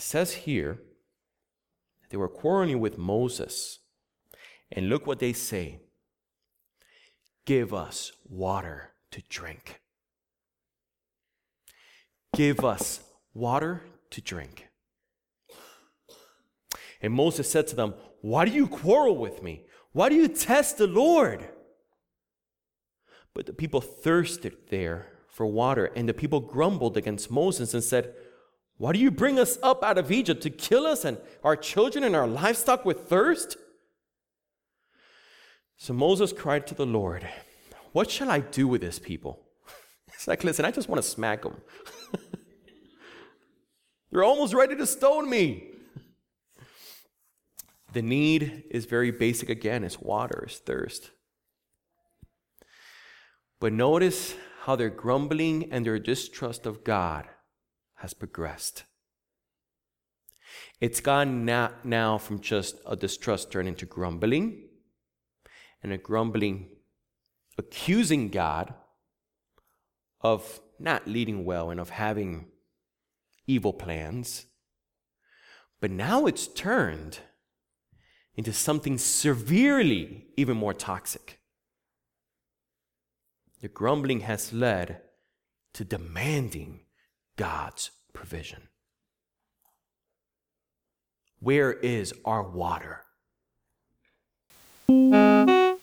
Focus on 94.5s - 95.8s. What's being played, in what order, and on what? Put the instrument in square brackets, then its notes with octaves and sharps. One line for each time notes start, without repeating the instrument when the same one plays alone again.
[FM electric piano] C4
[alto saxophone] G#3
F#4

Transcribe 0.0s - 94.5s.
says here, they were quarreling with Moses. And look what they say Give us water to drink. Give us water to drink. And Moses said to them, Why do you quarrel with me? Why do you test the Lord? But the people thirsted there for water, and the people grumbled against Moses and said, Why do you bring us up out of Egypt to kill us and our children and our livestock with thirst? So Moses cried to the Lord. What shall I do with this people? It's like, listen, I just want to smack them. They're almost ready to stone me. The need is very basic again it's water, it's thirst. But notice how their grumbling and their distrust of God has progressed. It's gone now from just a distrust turned into grumbling, and a grumbling accusing God of not leading well and of having evil plans. But now it's turned into something severely even more toxic. The grumbling has led to demanding God's provision? Where is our water?